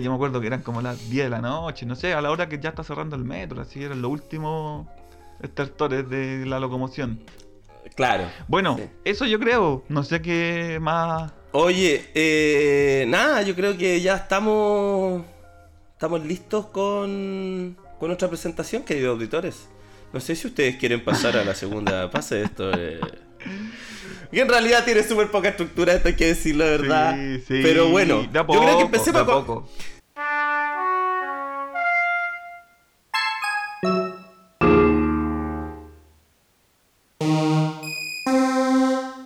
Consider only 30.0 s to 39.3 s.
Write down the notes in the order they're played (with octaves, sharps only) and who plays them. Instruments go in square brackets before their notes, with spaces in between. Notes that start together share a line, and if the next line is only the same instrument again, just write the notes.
[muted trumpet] D4
F#4
C#4
F5
[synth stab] A5 C6 E6 G#6 C7 C#7
G#5 D#6
F#3 E5 E7
[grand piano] D#2 D6 E7 [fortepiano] F3 G#4
[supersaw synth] D#3
D#7
C4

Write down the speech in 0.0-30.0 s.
yo me acuerdo que eran como las 10 de la noche, no sé, a la hora que ya está cerrando el metro, así eran los últimos estertores de la locomoción. Claro. Bueno, Sí. eso yo creo, no sé qué más... Oye, eh, nada, yo creo que ya estamos estamos listos con, con nuestra presentación, queridos auditores. No sé si ustedes quieren pasar a la segunda fase de esto. eh. Y en realidad tiene súper poca estructura, esto hay que decirlo de verdad. Sí, sí, Pero bueno, a yo creo que poco, empecemos con- poco.